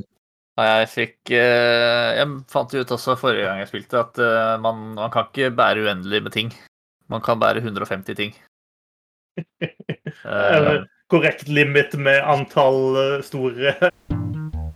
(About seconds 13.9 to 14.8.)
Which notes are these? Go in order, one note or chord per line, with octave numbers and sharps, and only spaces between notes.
G2 A#2 E3 D4
D#3
D#2